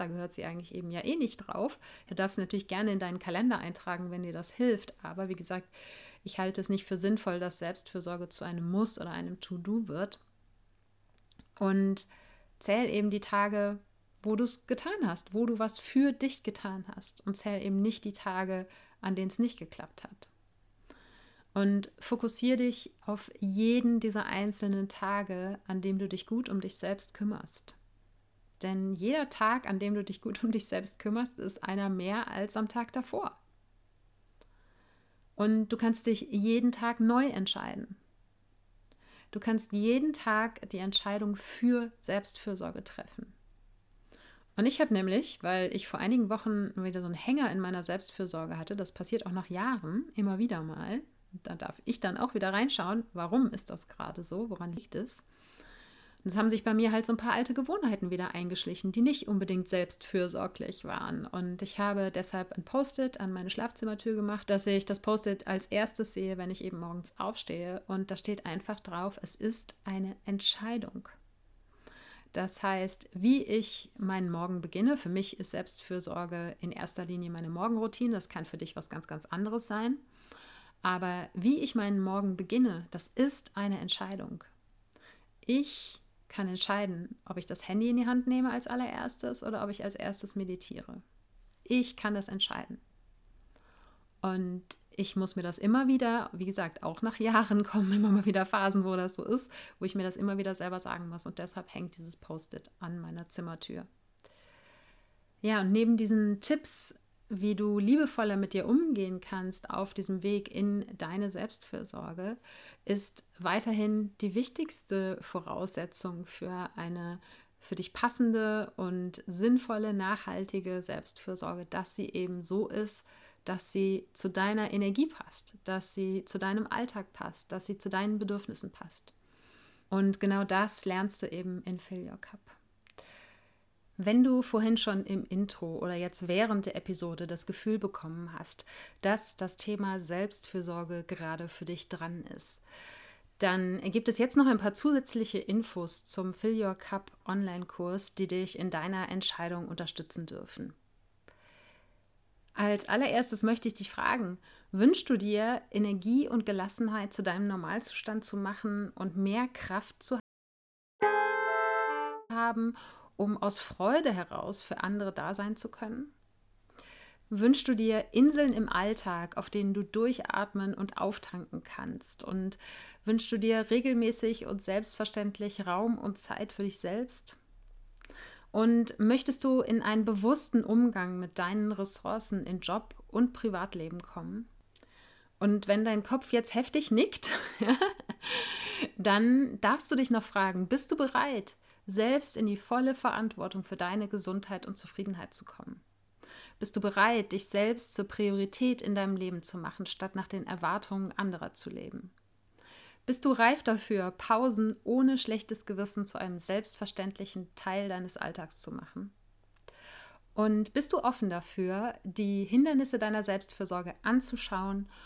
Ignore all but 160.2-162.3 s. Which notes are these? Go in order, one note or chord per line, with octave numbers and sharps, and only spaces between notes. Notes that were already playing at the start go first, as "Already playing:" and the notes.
G#4 A4 C5 G#5
E5
D4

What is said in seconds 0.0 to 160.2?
Da gehört sie eigentlich eben ja eh nicht drauf. Du darfst natürlich gerne in deinen Kalender eintragen, wenn dir das hilft. Aber wie gesagt, ich halte es nicht für sinnvoll, dass Selbstfürsorge zu einem Muss oder einem To-Do wird. Und zähl eben die Tage, wo du es getan hast, wo du was für dich getan hast. Und zähl eben nicht die Tage, an denen es nicht geklappt hat. Und fokussiere dich auf jeden dieser einzelnen Tage, an dem du dich gut um dich selbst kümmerst. Denn jeder Tag, an dem du dich gut um dich selbst kümmerst, ist einer mehr als am Tag davor. Und du kannst dich jeden Tag neu entscheiden. Du kannst jeden Tag die Entscheidung für Selbstfürsorge treffen. Und ich habe nämlich, weil ich vor einigen Wochen wieder so einen Hänger in meiner Selbstfürsorge hatte, das passiert auch nach Jahren immer wieder mal, da darf ich dann auch wieder reinschauen, warum ist das gerade so, woran liegt es. Und es haben sich bei mir halt so ein paar alte Gewohnheiten wieder eingeschlichen, die nicht unbedingt selbstfürsorglich waren. Und ich habe deshalb ein Post-it an meine Schlafzimmertür gemacht, dass ich das Post-it als erstes sehe, wenn ich eben morgens aufstehe. Und da steht einfach drauf, es ist eine Entscheidung. Das heißt, wie ich meinen Morgen beginne. Für mich ist Selbstfürsorge in erster Linie meine Morgenroutine. Das kann für dich was ganz, ganz anderes sein. Aber wie ich meinen Morgen beginne, das ist eine Entscheidung. Ich kann entscheiden, ob ich das Handy in die Hand nehme als allererstes oder ob ich als erstes meditiere. Ich kann das entscheiden. Und ich muss mir das immer wieder, wie gesagt, auch nach Jahren kommen immer mal wieder Phasen, wo das so ist, wo ich mir das immer wieder selber sagen muss. Und deshalb hängt dieses Post-it an meiner Zimmertür. Ja, und neben diesen Tipps wie du liebevoller mit dir umgehen kannst auf diesem Weg in deine Selbstfürsorge, ist weiterhin die wichtigste Voraussetzung für eine für dich passende und sinnvolle, nachhaltige Selbstfürsorge, dass sie eben so ist, dass sie zu deiner Energie passt, dass sie zu deinem Alltag passt, dass sie zu deinen Bedürfnissen passt. Und genau das lernst du eben in Fill Your Cup. Wenn du vorhin schon im Intro oder jetzt während der Episode das Gefühl bekommen hast, dass das Thema Selbstfürsorge gerade für dich dran ist, dann gibt es jetzt noch ein paar zusätzliche Infos zum Fill Your Cup Online-Kurs, die dich in deiner Entscheidung unterstützen dürfen. Als allererstes möchte ich dich fragen, wünschst du dir Energie und Gelassenheit zu deinem Normalzustand zu machen und mehr Kraft zu